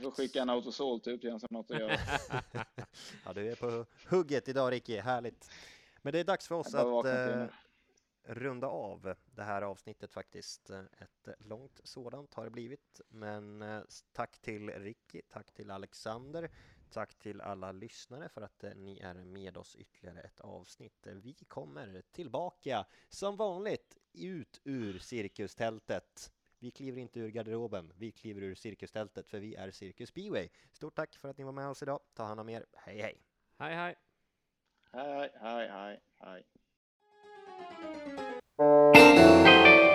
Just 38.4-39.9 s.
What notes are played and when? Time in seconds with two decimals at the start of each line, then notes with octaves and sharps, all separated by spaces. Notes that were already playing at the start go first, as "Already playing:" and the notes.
38.59 D3
38.95 C4 D4 A#4 F5 A5 A#5
39.17 F2 E3 F#3 A3
39.45 G4 C5 D#5
39.65 D5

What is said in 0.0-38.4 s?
får skicka en autosol-tur till honom så något att göra. ja, du är på hugget idag Ricky, härligt. Men det är dags för oss att vaknar till eh, nu. Runda av det här avsnittet faktiskt. Ett långt sådant har det blivit, men eh, tack till Ricky, tack till Alexander, tack till alla lyssnare för att eh, ni är med oss ytterligare ett avsnitt. Vi kommer tillbaka som vanligt ut ur cirkustältet. Vi kliver inte ur garderoben, vi kliver ur cirkustältet för vi är Cirkus Speedway. Stort tack för att ni var med oss idag. Ta hand om er. Hej hej! Hej hej! Hej, hej, hej, hej.